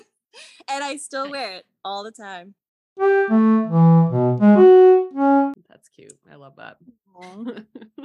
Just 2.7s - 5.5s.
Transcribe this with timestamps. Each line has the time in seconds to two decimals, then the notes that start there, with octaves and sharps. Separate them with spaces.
2.99 G4
3.30 A3
3.67 E3
4.09 B2
4.40 G#3
4.57 F#4
5.14 C#4